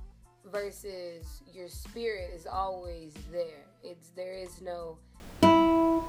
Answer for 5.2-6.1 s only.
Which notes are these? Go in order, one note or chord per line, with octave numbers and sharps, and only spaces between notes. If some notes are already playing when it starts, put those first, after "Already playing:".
E4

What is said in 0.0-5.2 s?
versus your spirit is always there. It's there is no